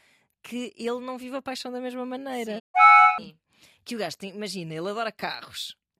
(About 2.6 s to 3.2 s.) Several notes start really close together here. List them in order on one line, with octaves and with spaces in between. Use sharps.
F#5 G#5 E6